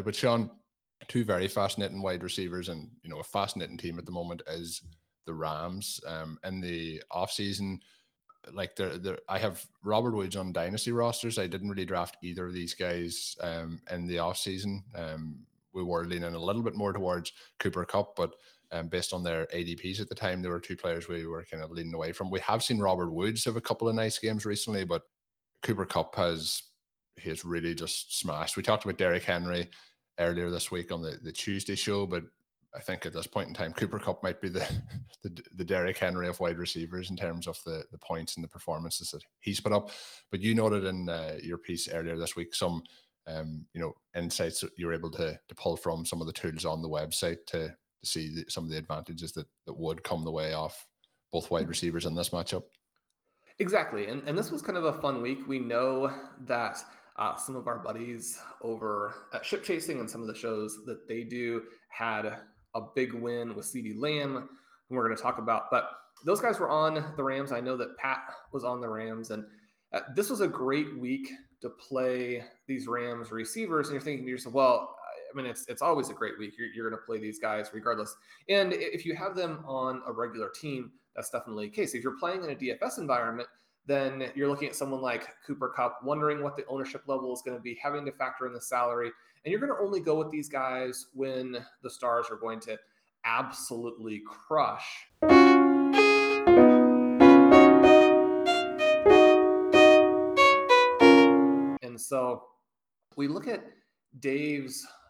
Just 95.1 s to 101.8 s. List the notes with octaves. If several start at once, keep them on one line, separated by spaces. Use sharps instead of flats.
D#4
C#4 F4 F#4
G#4
F4
B3 D#4
C#4 F4 B4
D#4 F#4 C#5
D#4 F#4 D#5
F5
D#5
G#4
D#4 F#4 D#5
D#4 F#4 D#5
C#5
B4
C#4 F4 A#4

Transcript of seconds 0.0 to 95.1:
But Shawn, two very fascinating wide receivers, and you know a fascinating team at the moment is the Rams. Um, in the offseason, like there, there, I have Robert Woods on dynasty rosters. I didn't really draft either of these guys um, in the off season. Um, we were leaning a little bit more towards Cooper Kupp, but um, based on their ADPs at the time, there were two players we were kind of leaning away from. We have seen Robert Woods have a couple of nice games recently, but Cooper Kupp has he has really just smashed. We talked about Derrick Henry earlier this week on the, the Tuesday show, but I think at this point in time, Cooper Kupp might be the the, the Derrick Henry of wide receivers in terms of the, the points and the performances that he's put up. But you noted in uh, your piece earlier this week some um, you know insights that you're able to to pull from some of the tools on the website to to see the, some of the advantages that that would come the way off both wide receivers in this matchup. Exactly, and and this was kind of a fun week. We know that uh, some of our buddies over at Ship Chasing and some of the shows that they do had a big win with CeeDee Lamb, who we're going to talk about. But those guys were on the Rams. I know that Pat was on the Rams, and uh, this was a great week to play these Rams receivers. And you're thinking to yourself, well, I mean, it's it's always a great week. You're, you're going to play these guys regardless. And if you have them on a regular team, that's definitely the case. If you're playing in a DFS environment, then you're looking at someone like Cooper Kupp, wondering what the ownership level is going to be, having to factor in the salary. And you're going to only go with these guys when the stars are going to absolutely crush.